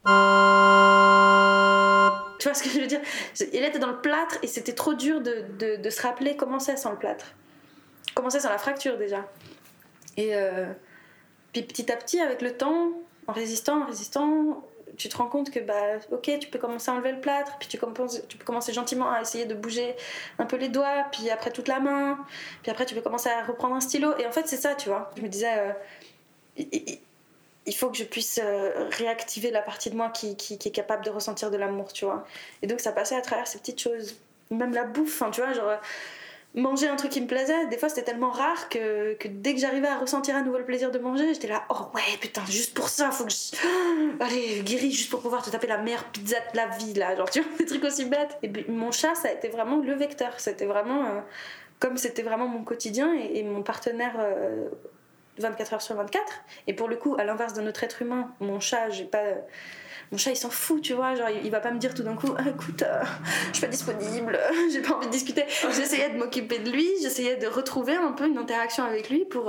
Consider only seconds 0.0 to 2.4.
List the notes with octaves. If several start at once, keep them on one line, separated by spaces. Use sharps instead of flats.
G3 C6 F6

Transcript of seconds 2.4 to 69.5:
Tu vois ce que je veux dire? Il était dans le plâtre et c'était trop dur de, de se rappeler comment c'est sans le plâtre commençait sans la fracture déjà. Et euh, puis petit à petit, avec le temps, en résistant, en résistant, tu te rends compte que bah ok, tu peux commencer à enlever le plâtre, puis tu, tu peux commencer gentiment à essayer de bouger un peu les doigts, puis après toute la main, puis après tu peux commencer à reprendre un stylo. Et en fait, c'est ça, tu vois. Je me disais, euh, il, faut que je puisse euh, réactiver la partie de moi qui, qui, qui est capable de ressentir de l'amour, tu vois. Et donc ça passait à travers ces petites choses. Même la bouffe, hein, tu vois, genre manger un truc qui me plaisait, des fois c'était tellement rare que, dès que j'arrivais à ressentir à nouveau le plaisir de manger, j'étais là, oh ouais, putain, juste pour ça, faut que je. Allez, guéris juste pour pouvoir te taper la meilleure pizza de la vie, là, genre, tu vois, des trucs aussi bêtes. Et puis mon chat, ça a été vraiment le vecteur, c'était vraiment. euh, comme c'était vraiment mon quotidien et, et mon partenaire. euh, 24 heures sur 24 et pour le coup à l'inverse d'un autre être humain mon chat j'ai pas mon chat il s'en fout tu vois. Genre il, va pas me dire tout d'un coup Ah, écoute euh, je suis pas disponible j'ai pas envie de discuter. J'essayais de m'occuper de lui j'essayais de retrouver un peu une interaction avec lui pour